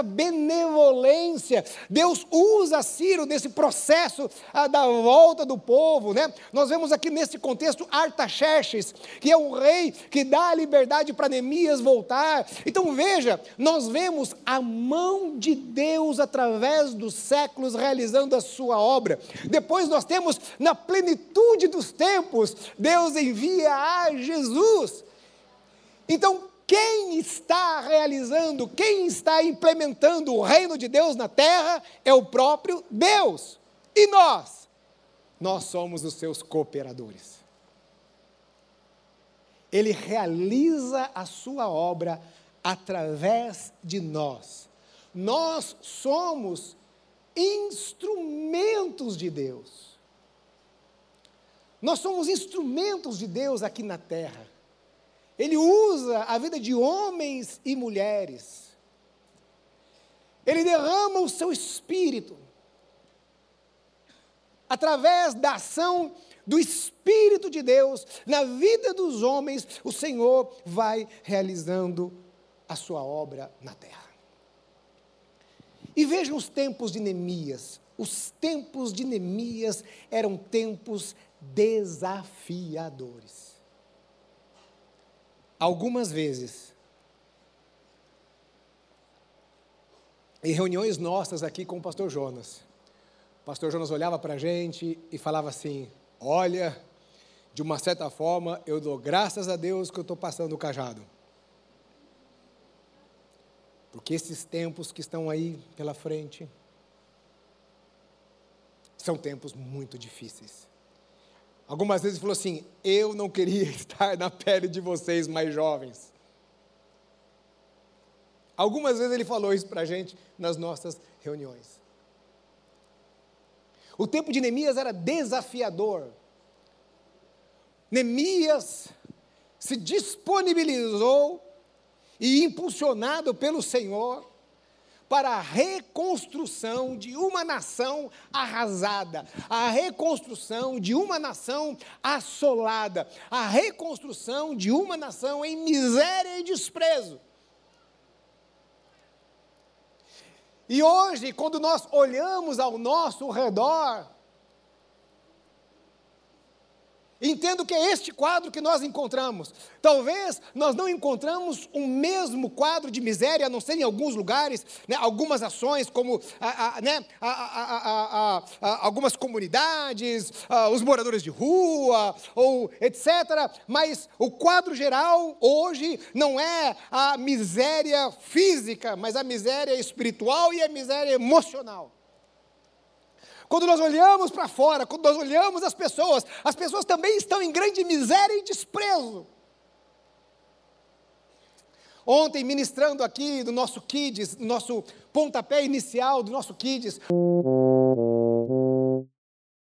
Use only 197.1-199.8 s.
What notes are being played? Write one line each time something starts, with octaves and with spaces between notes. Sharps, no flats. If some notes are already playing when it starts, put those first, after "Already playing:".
Already playing: F3
C3
A#2
C3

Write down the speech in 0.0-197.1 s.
benevolência. Deus usa Ciro nesse processo da volta do povo. Né? Nós vemos aqui nesse contexto Artaxerxes, que é um rei que dá a liberdade para Neemias voltar. Então, veja, nós vemos a mão de Deus, através dos séculos, realizando a sua obra. Depois nós temos, na plenitude dos tempos, Deus envia a Jesus. Então, quem está realizando, quem está implementando o reino de Deus na terra é o próprio Deus. E nós? Nós somos os seus cooperadores. Ele realiza a sua obra através de nós. Nós somos instrumentos de Deus. Nós somos instrumentos de Deus aqui na terra. Ele usa a vida de homens e mulheres. Ele derrama o seu espírito. Através da ação do Espírito de Deus na vida dos homens, o Senhor vai realizando a sua obra na terra. E vejam os tempos de Neemias. Os tempos de Neemias eram tempos desafiadores. algumas vezes, em reuniões nossas aqui com o pastor Jonas, o pastor Jonas olhava para a gente e falava assim: Olha, de uma certa forma, eu dou graças a Deus que eu estou passando o cajado. Porque esses tempos que estão aí pela frente são tempos muito difíceis. Algumas vezes falou assim: Eu não queria estar na pele de vocês mais jovens. Algumas vezes ele falou isso para a gente nas nossas reuniões. O tempo de Neemias era desafiador. Neemias se disponibilizou e impulsionado pelo Senhor para a reconstrução de uma nação arrasada, a reconstrução de uma nação assolada, a reconstrução de uma nação em miséria e desprezo. E hoje, quando nós olhamos ao nosso redor, Entendo que é este quadro que nós encontramos. Talvez nós não encontramos o mesmo quadro de miséria, a não ser em alguns lugares, né, algumas ações, como a, a, né, a, algumas comunidades, os moradores de rua, ou etc. Mas o quadro geral hoje não é a miséria física, mas a miséria espiritual e a miséria emocional. Quando nós olhamos para fora, quando nós olhamos as pessoas, as pessoas também estão em grande miséria e desprezo. Ontem, ministrando aqui do nosso Kids, nosso pontapé inicial do nosso Kids,